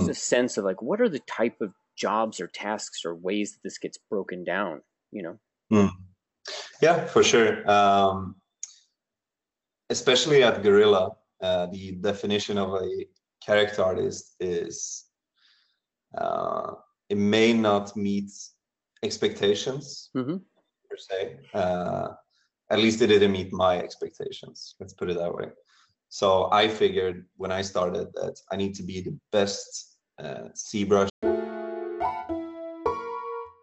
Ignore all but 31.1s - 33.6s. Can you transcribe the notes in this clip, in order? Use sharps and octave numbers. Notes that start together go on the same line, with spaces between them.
A3 F4 F#4 G#4
F5 F#5 A5 B5
E4
A#4 B5 C#6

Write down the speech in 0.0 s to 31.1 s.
just a sense of like, what are the type of jobs or tasks or ways that this gets broken down, you know? Mm. Yeah, for sure. Um, especially at Guerrilla, uh, the definition of a character artist is uh, it may not meet expectations mm-hmm. per se. Uh, at least it didn't meet my expectations. Let's put it that way. So I figured when I started that I need to be the best uh, ZBrush